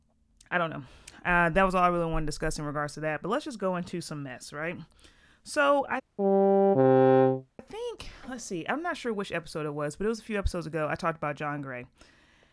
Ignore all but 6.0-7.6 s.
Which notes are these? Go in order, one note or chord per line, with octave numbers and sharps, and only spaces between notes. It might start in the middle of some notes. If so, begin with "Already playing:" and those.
G3
C3